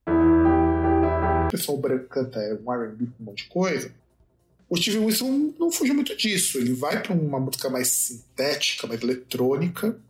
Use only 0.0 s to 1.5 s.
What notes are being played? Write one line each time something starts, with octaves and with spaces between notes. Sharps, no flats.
E2 E4
E2 G4
E2 G4
E4
E2 G4